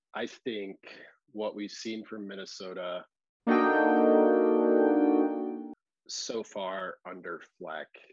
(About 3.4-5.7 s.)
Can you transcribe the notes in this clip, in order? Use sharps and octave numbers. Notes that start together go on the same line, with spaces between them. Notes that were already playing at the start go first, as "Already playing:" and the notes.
A#3 D4 D#4 F#4 A4 G5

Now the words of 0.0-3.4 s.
I think what we've seen from Minnesota